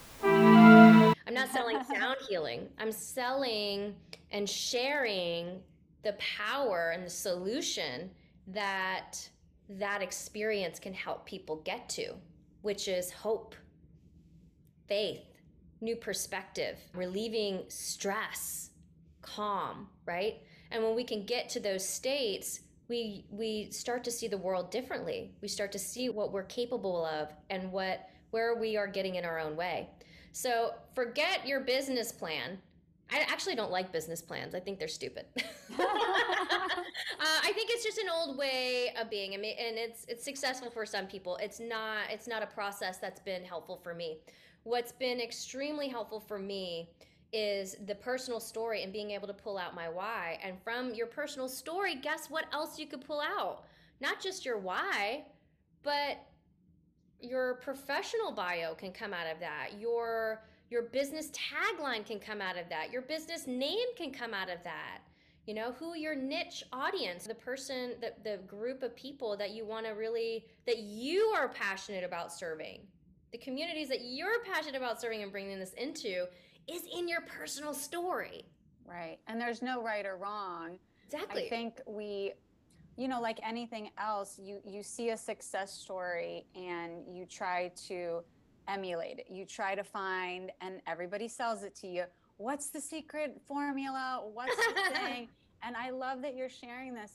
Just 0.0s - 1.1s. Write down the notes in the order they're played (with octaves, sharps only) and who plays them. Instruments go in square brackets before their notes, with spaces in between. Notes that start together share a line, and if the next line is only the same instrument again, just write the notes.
[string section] E3 A3 E4 [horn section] G4
[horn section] F5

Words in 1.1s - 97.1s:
I'm not selling sound healing. I'm selling and sharing the power and the solution that that experience can help people get to, which is hope, faith, new perspective, relieving stress, calm, right? And when we can get to those states, we we start to see the world differently. We start to see what we're capable of and what where we are getting in our own way. So, forget your business plan I actually don't like business plans. I think they're stupid. uh, I think it's just an old way of being, and it's it's successful for some people. It's not it's not a process that's been helpful for me. What's been extremely helpful for me is the personal story and being able to pull out my why. And from your personal story, guess what else you could pull out? Not just your why, but your professional bio can come out of that. Your your business tagline can come out of that. Your business name can come out of that. You know, who your niche audience, the person, the, the group of people that you want to really, that you are passionate about serving, the communities that you're passionate about serving and bringing this into is in your personal story. Right. And there's no right or wrong. Exactly. I think we you know like anything else you you see a success story and you try to emulate it. You try to find, and everybody sells it to you. What's the secret formula? What's the thing? And I love that you're sharing this.